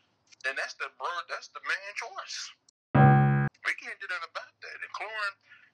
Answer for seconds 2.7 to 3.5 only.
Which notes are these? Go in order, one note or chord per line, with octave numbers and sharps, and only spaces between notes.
C#2